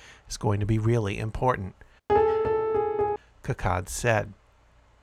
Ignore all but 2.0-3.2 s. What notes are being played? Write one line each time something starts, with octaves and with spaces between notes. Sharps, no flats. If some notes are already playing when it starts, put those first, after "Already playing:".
G#4
A4
A4
G#4
G#4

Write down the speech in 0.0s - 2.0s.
is going to be really important,